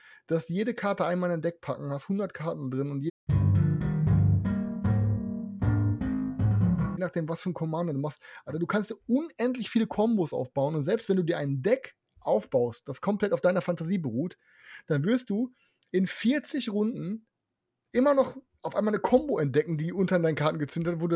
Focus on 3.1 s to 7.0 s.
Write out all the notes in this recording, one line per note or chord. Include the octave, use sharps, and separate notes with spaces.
G2 D3 D#3
D3 F3
D#3 G3
G2 D3 F3 G#3
G3 A#3
G#2 G3 A#3
G#2 A#3 D4
G#3 C4
G#2 G#3
G3
F3 G#3
D#3 G3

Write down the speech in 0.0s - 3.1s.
Du hast jede Karte einmal in dein Deck packen, hast 100 Karten drin und je